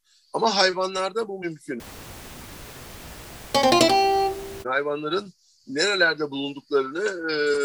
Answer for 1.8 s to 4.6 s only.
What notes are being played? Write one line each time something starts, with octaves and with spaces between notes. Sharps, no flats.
C#4
C4
F4
E4
G4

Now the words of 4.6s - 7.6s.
Hayvanların nerelerde bulunduklarını, e,